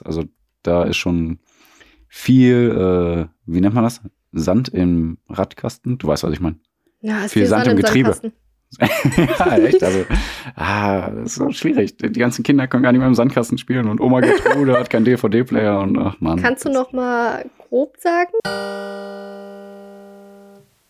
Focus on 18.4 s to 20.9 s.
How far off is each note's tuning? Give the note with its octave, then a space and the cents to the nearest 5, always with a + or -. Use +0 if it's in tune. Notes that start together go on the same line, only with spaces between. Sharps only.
G3 +30 A#4 +30 F#5 +0